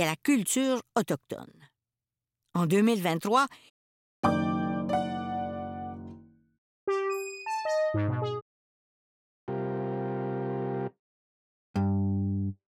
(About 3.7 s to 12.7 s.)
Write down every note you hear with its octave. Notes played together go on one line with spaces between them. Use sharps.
F#1 F#2 D#3 D5 G5 D6
D5 F#5
G4
D#7
A5
D#5
G#2
B2
G#4
C3 G3 F4 G4 A#4
G2